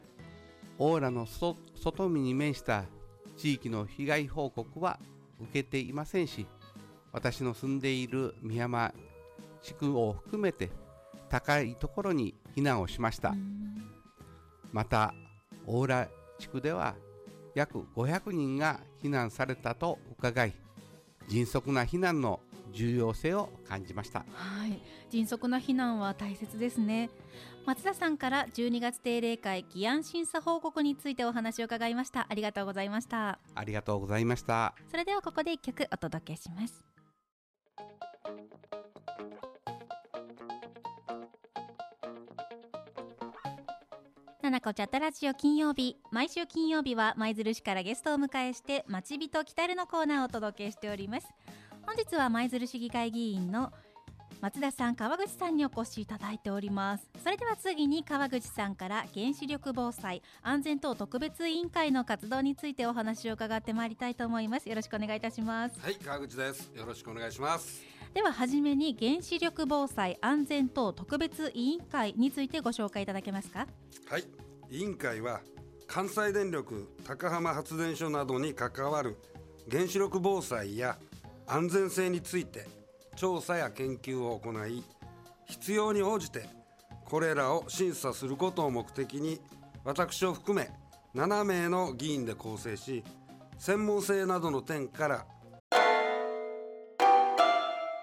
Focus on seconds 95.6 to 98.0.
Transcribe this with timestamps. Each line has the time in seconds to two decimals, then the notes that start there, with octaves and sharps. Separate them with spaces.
95.72 A3 B3 D#5 F5
97.00 B2 G4
97.38 D5 E5 F5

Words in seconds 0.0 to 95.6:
大浦の外海に面した地域の被害報告は受けていませんし私の住んでいる美浜地区を含めて高いところに避難をしました。また大浦地区では 約500人が避難されたと伺い 迅速な避難の重要性を感じました。はい。迅速な避難は大切ですね。松田さんから12月定例会議案審査報告についてお話を伺いました。ありがとうございました。ありがとうございました。それではここで一曲お届けします七子チャットラジオ金曜日。毎週金曜日は舞鶴市からゲストを迎えして町人来たるのコーナーをお届けしております。本日は舞鶴市議会議員の松田さん川口さんにお越しいただいております。それでは次に川口さんから原子力防災安全等特別委員会の活動についてお話を伺ってまいりたいと思います。よろしくお願いいたします。はい川口です。よろしくお願いします。では初めに原子力防災安全等特別委員会についてご紹介いただけますか？はい。委員会は関西電力高浜発電所などに関わる原子力防災や安全性について調査や研究を行い必要に応じてこれらを審査することを目的に私を含め 7名の議員で構成し 専門性などの点から